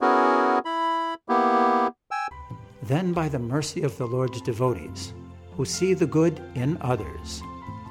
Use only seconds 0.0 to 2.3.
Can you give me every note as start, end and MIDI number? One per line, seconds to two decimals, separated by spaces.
0.01 0.59 59
0.01 0.59 61
0.01 0.59 64
0.01 0.59 66
0.01 0.59 68
0.01 0.59 70
0.65 1.14 64
0.65 1.14 83
1.29 1.87 58
1.29 1.87 59
1.29 1.87 64
1.29 1.87 67
2.11 2.27 79
2.11 2.27 80
2.11 2.27 88